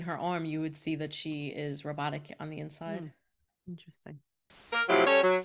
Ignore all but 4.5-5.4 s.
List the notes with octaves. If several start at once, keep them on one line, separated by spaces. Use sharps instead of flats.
A#4
A2 C3 F3 F#3 E4 G4
G3 C#4 A4 C#5
F#3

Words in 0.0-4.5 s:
her arm, you would see that she is robotic on the inside. Interesting.